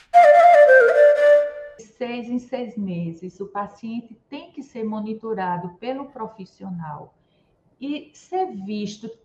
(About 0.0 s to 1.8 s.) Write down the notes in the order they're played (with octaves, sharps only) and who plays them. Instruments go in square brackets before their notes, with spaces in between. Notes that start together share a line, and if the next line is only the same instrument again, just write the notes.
[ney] F5
D5
F5
E5
F5
D5
C5
A#4
E5
D5
D5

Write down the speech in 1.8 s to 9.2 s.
seis em seis meses, o paciente tem que ser monitorado pelo profissional e ser visto